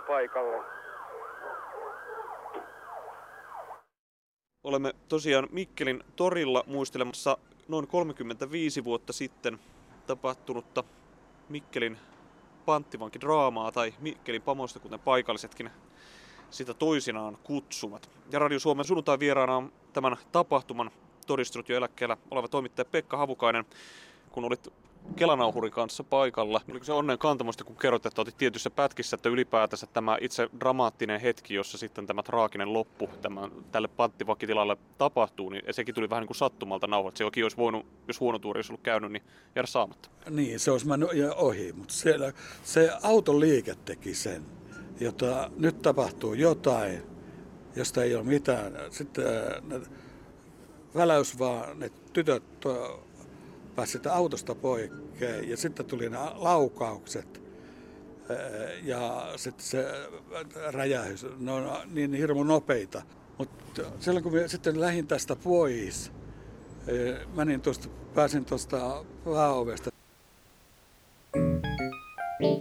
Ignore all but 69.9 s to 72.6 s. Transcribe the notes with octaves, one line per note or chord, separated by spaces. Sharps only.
E2 B2 D3 C#5
B1 D3 G#5 G#6
C3 F5 C#7
D#6
F5 G5
C#3 E3 G3 A3 D4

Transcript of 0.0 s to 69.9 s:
paikalle. Olemme tosiaan Mikkelin torilla muistelemassa noin 35 vuotta sitten tapahtunutta Mikkelin panttivankidraamaa tai Mikkelin pamosta, kuten paikallisetkin sitä toisinaan kutsuvat. Ja Radio Suomen sunnuntai vieraana on tämän tapahtuman todistunut jo eläkkeellä oleva toimittaja Pekka Havukainen. Kun olit Kelanauhurin kanssa paikalla. Oliko se onnen kantamusta, kun kerroit, että otit tietyissä pätkissä, että ylipäätänsä tämä itse dramaattinen hetki, jossa sitten tämä traaginen loppu tämän, tälle panttivakitilalle tapahtuu, niin sekin tuli vähän niin kuin sattumalta nauhat. Se jokin olisi voinut, jos huono tuuri olisi ollut käynyt, niin jäädä saamatta. Niin, se olisi mennyt ohi, mutta siellä se auton liike teki sen, jota nyt tapahtuu jotain, josta ei ole mitään. Sitten ne, väläys vaan, ne tytöt pääsi autosta poikkeen ja sitten tuli nämä laukaukset ja sitten se räjähys, ne on niin hirmu nopeita. Mutta silloin kun sitten lähdin tästä pois, menin tuosta, pääsin tuosta pääovesta